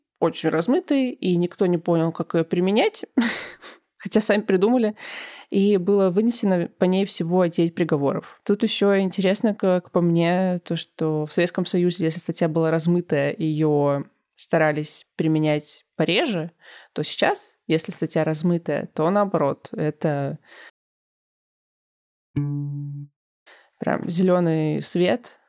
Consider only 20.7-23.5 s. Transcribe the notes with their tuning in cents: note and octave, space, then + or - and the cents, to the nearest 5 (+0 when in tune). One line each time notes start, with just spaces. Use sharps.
D3 -45 D4 -20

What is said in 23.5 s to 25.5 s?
прям зеленый свет